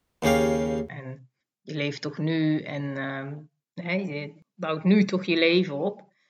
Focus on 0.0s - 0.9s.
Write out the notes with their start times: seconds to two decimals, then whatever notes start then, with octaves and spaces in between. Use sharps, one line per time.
0.22 D#2 C#3 C#4 G4 F5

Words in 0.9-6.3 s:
En je leeft toch nu en uh, je bouwt nu toch je leven op.